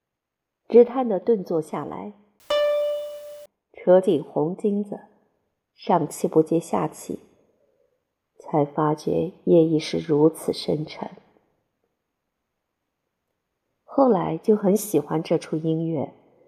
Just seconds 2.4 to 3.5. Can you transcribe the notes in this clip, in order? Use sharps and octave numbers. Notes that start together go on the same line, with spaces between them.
D5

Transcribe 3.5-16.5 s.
扯紧红巾子，上气不接下气，才发觉夜已是如此深沉。后来就很喜欢这出音乐。